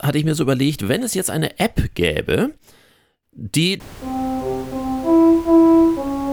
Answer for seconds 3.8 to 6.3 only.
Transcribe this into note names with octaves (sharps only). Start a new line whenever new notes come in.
C4
C3
C4
E4
E4
C#4